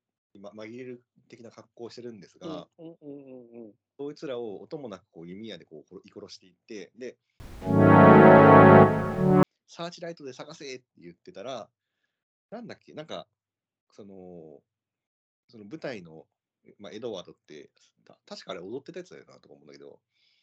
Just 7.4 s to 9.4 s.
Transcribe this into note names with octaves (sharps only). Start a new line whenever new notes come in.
G#2 D#3 F#3 A3 C#4
D3 F#3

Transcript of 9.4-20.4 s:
サーチライトで探せって言ってたら、なんだっけ、なんか、その、その舞台の、まあ、エドワードって、た確かあれ踊ってたやつだよなとか思うんだけど、